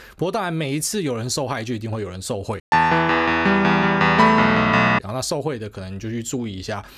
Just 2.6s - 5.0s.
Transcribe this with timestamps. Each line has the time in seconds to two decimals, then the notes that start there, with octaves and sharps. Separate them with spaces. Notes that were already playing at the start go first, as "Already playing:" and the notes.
2.72 E2 A5
2.91 E3
3.09 E2
3.27 E2
3.45 G3
3.65 E2
3.82 G3
4.01 E2
4.19 A3 B5
4.38 B1
4.56 B1
4.73 B1